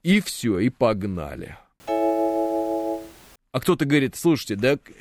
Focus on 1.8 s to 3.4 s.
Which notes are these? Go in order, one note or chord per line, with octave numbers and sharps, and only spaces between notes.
E4 A4 C#5 E5 G#5